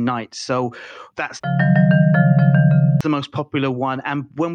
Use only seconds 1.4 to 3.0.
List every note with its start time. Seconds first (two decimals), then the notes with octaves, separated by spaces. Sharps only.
1.44 C#3 F3
1.59 D#3 F#3
1.75 D#3 F#3
1.91 D#3
2.15 C#3 F3
2.39 C#3 F3
2.55 D#3
2.71 C#3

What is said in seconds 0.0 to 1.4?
nights. So that's